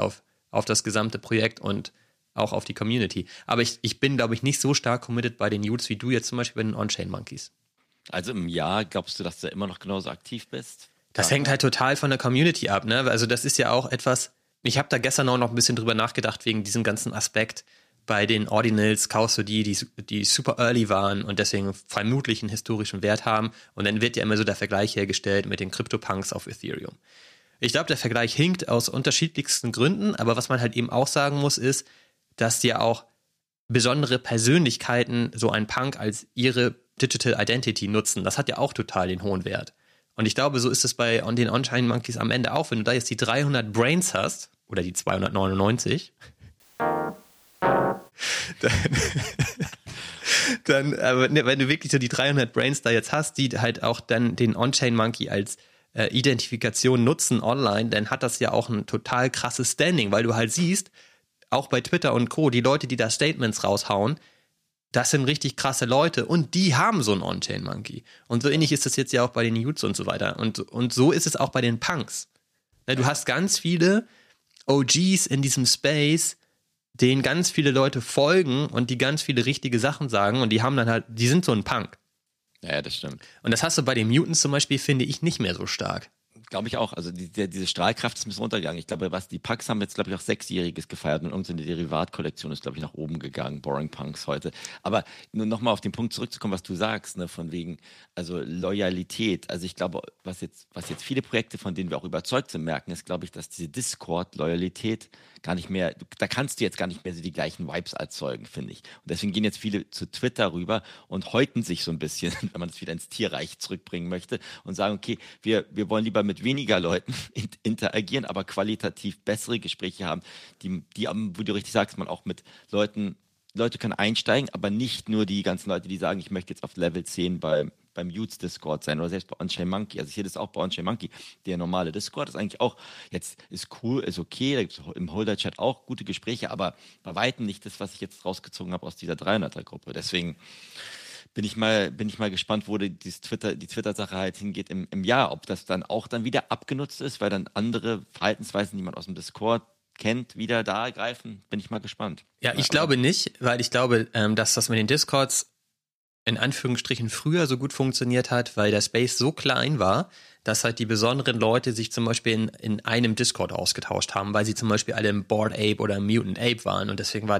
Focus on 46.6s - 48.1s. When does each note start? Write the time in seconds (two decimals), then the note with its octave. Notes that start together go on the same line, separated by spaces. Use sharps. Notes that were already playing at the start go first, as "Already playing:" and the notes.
46.80 F2 D#3 A#3
47.62 C#2 C3 D#3 F#3